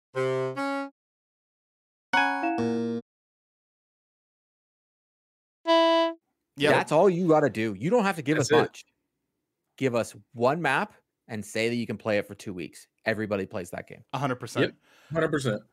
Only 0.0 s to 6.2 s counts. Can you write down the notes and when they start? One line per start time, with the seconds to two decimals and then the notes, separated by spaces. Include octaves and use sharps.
0.15 C3
0.57 C#4
2.13 C#4 F#5 G#5 A#5 B5
2.42 E4 F5 E7
2.58 A#2
5.68 E4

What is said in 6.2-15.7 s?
Yeah. That's all you got to do. You don't have to give That's us it. much. Give us one map and say that you can play it for two weeks. Everybody plays that game. hundred percent. Yep. 100%.